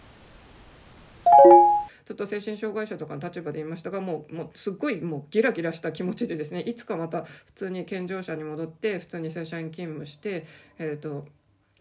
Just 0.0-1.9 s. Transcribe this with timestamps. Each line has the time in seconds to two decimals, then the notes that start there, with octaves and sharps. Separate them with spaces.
1.26 F5
1.32 G#5
1.38 C#5
1.45 F4
1.51 G#5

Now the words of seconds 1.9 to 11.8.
ちょっと精神障害者とかの立場で言いましたがもうもうすっごいもうギラギラした気持ちでですねいつかまた普通に健常者に戻って普通に正社員勤務してえっ、と